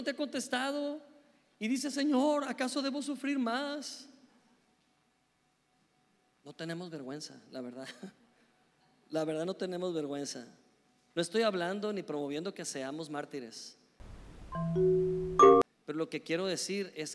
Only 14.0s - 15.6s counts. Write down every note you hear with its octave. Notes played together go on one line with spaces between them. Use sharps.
E3 C6
F#4
C#4 G4 A#4 F5 D6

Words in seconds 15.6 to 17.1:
pero lo que quiero decir es